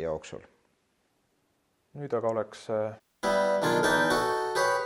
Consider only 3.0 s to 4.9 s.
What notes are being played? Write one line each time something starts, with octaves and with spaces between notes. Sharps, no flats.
G3 B3 E4
B1 D#3 D4 F4 G#5
E2 E3 D#4 D#5 G5 A5
F#4 A4 D#5
G4 G#4 B4 C#5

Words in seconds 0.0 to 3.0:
jooksul. Nüüd aga oleks